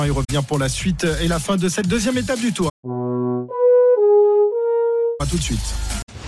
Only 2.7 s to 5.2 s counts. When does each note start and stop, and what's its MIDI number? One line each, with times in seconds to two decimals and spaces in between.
2.85 3.40 47
3.50 3.94 71
3.97 4.46 68
4.53 5.12 70